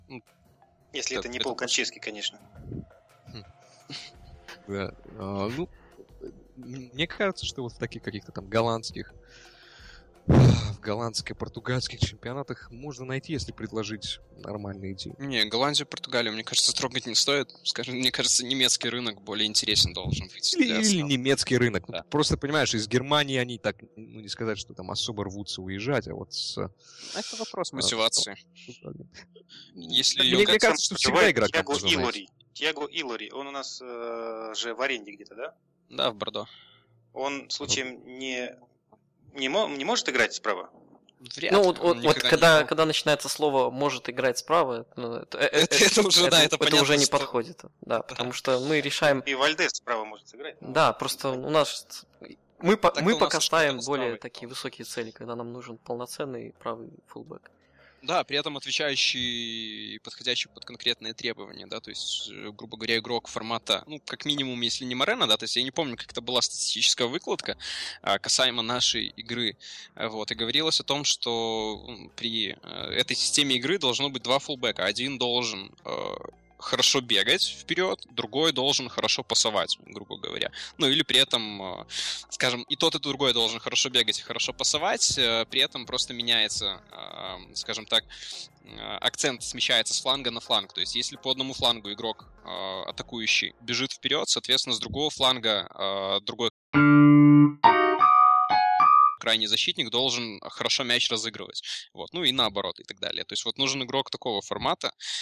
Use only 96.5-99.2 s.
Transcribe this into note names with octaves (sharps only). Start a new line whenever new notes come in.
D3 F6
D#4 F#4 G4 F5 A#5
F#5 D6 D#6
F#5 G#5
D6 D#6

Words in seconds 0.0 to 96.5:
Ну, Если это, это не это... Пол конечно. Да, а, ну, мне кажется, что вот в таких каких-то там голландских в голландских, португальских чемпионатах можно найти, если предложить нормальные идеи. Не, Голландию, Португалию, мне кажется, трогать не стоит. Скажем, мне кажется, немецкий рынок более интересен должен быть. Или, или немецкий рынок. Да. Просто, понимаешь, из Германии они так, ну, не сказать, что там особо рвутся уезжать, а вот с... Это вопрос мотивации. Если мне, мне кажется, что всегда игра Тиаго Илори. Тиаго Илори, он у нас э, же в аренде где-то, да? Да, в Бордо. Он случаем не не, не может играть справа? Вряд ну, вот, вот, вот когда, когда начинается слово «может играть справа», ну, это, э, это, это, уже, это, да, это, это уже не что... подходит. Да, да, потому что мы решаем... И Вальдес справа может сыграть. Да, просто у нас... Мы, по, мы пока ставим более такие высокие цели, когда нам нужен полноценный правый фулбэк. Да, при этом отвечающий подходящий под конкретные требования, да, то есть, э, грубо говоря, игрок формата, ну, как минимум, если не Морена, да, то есть я не помню, как это была статистическая выкладка а, касаемо нашей игры, вот, и говорилось о том, что при э, этой системе игры должно быть два фулбека, один должен э, хорошо бегать вперед, другой должен хорошо пасовать, грубо говоря. Ну или при этом, э, скажем, и тот, и другой должен хорошо бегать и хорошо пасовать, э, при этом просто меняется, э, скажем так, акцент смещается с фланга на фланг. То есть, если по одному флангу игрок атакующий бежит вперед, соответственно, с другого фланга другой